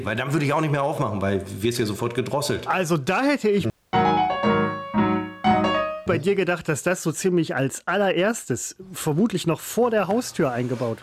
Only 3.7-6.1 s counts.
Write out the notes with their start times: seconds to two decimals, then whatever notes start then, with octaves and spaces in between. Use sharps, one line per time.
3.93 G#2 D#3 F#3 F#5
4.05 G#5
4.17 F#5
4.30 C#5
4.43 G#2 D#3 F#3 C#5
4.94 G#2 F#3
5.44 G#2 F#3 F#5
5.53 D#5
5.64 C#5
5.74 D#5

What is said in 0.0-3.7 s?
Weil dann würde ich auch nicht mehr aufmachen, weil wir es ja sofort gedrosselt. Also da hätte ich mhm.